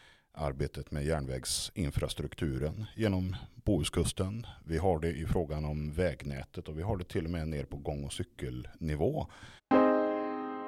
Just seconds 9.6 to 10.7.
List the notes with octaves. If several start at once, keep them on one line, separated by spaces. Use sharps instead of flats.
C4 D#4 G#4 C5 D#5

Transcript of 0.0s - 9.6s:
arbetet med järnvägsinfrastrukturen genom Bohuskusten. Vi har det i frågan om vägnätet och vi har det till och med ner på gång och cykelnivå